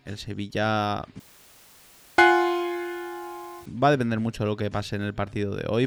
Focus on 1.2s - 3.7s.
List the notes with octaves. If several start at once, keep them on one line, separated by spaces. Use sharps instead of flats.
F4 F#5 G#5 F#6 C7